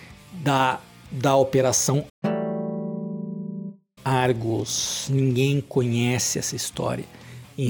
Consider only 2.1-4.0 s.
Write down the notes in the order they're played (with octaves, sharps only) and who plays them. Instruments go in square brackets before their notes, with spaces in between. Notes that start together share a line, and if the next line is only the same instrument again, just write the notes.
[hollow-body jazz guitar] E3 F#3 G3 A3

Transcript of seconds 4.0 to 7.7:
Argos. Ninguém conhece essa história. E a